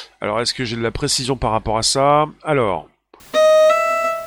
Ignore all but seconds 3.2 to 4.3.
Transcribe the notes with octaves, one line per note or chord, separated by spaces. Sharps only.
D#5
E5